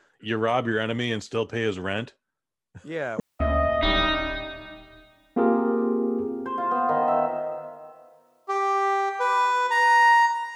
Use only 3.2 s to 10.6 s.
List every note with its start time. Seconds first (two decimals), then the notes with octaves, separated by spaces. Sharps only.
3.40 D2 A#2 C#4 D#5 E5
3.83 D1 G3 D#4
5.36 A#3 C4 F4 G4 G#4 A#4
6.46 C5
6.58 F4
6.71 B3
6.89 D#3
7.08 E5
8.48 G4
9.20 B4
9.71 A#5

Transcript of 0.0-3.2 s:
you rob your enemy and still pay his rent. Yeah.